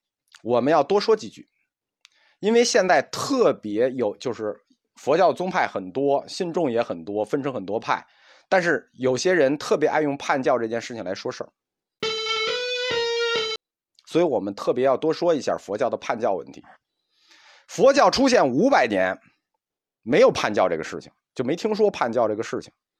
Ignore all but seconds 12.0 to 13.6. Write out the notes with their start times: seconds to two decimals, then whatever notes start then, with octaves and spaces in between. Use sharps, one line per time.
12.03 A4
12.47 B4
12.91 A#4
13.36 A4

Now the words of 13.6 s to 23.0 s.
所以我们特别要多说一下佛教的叛教问题。佛教出现五百年，没有叛教这个事情，就没听说叛教这个事情。